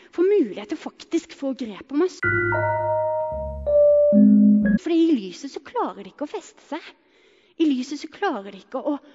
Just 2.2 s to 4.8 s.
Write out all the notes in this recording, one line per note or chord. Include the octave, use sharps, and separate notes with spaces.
G#1 G#2 F4 F6 F#6 B6
D#5 A#5
C#2
D5
G#3 C4
A#1 F#3 G#3 A#3 C#5 G#6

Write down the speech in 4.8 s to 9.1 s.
For i lyset så klarer de ikke å feste seg. I lyset så klarer de ikke å